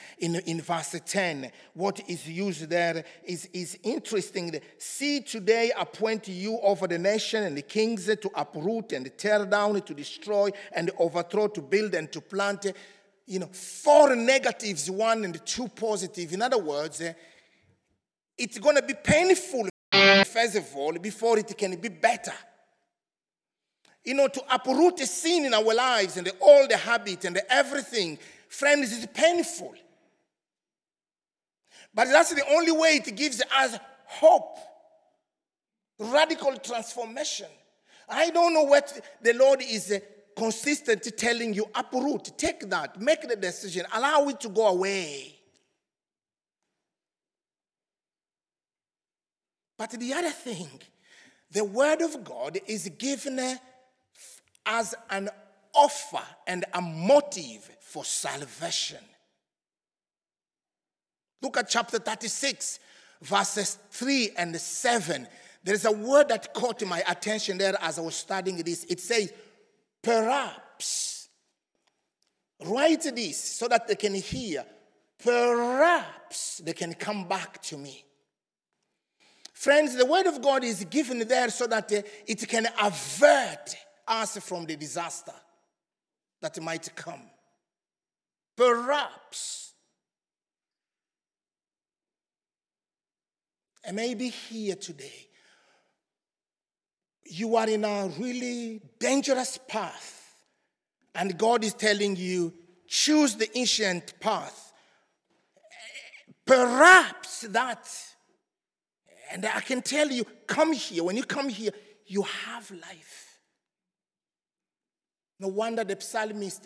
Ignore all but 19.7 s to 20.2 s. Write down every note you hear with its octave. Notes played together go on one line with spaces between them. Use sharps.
G3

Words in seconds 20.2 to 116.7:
first of all, before it can be better you know, to uproot the sin in our lives and all the habit and everything, friends, is painful. But that's the only way it gives us hope, radical transformation. I don't know what the Lord is uh, consistently telling you uproot, take that, make the decision, allow it to go away. But the other thing, the Word of God is given as an offer and a motive for salvation. Look at chapter 36, verses 3 and 7. There is a word that caught my attention there as I was studying this. It says, perhaps. Write this so that they can hear. Perhaps they can come back to me. Friends, the word of God is given there so that uh, it can avert us from the disaster that might come. Perhaps. I may be here today, you are in a really dangerous path, and God is telling you, choose the ancient path. Perhaps that, and I can tell you, come here. When you come here, you have life. No wonder the psalmist